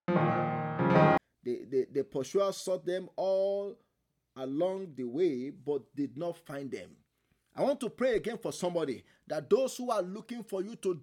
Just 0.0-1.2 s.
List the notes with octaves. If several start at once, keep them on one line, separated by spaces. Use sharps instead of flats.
F3
A#2 D#3
C#3 F3
F3
D#3 G#3